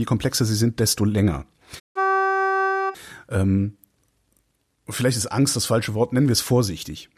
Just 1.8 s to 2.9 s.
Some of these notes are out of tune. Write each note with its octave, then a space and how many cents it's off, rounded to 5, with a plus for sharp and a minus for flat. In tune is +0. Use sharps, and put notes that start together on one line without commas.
G4 -30